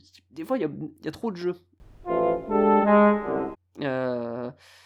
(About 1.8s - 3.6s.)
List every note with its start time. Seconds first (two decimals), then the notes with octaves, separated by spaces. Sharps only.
2.06 A1 E3 F3 F4
2.49 G#3 D4 G4 A4
2.83 G#3
3.22 C2 F#2 D3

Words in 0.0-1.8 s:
des fois, il y, a, y, a, trop de jeux.